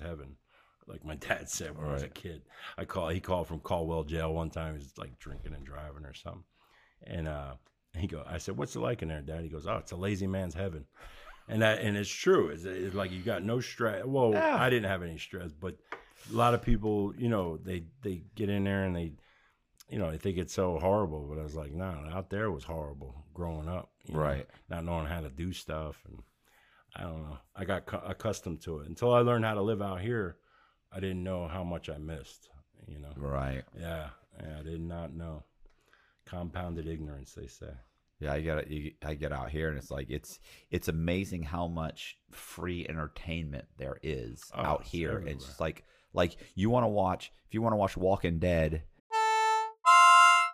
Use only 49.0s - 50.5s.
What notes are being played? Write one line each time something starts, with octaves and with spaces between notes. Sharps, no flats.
A4
F5 C6 E6